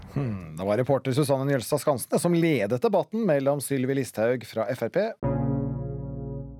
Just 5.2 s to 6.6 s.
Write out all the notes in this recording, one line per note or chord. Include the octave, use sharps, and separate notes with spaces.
A#1 C#3